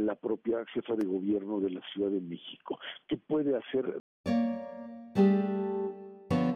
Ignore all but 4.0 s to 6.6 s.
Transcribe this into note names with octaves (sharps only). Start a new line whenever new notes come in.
A#3 C#5 D5
G3 A3 D4 G4 G#4
D3 F3 B3 C#5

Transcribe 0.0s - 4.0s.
la propia jefa de gobierno de la Ciudad de México. ¿Qué puede hacer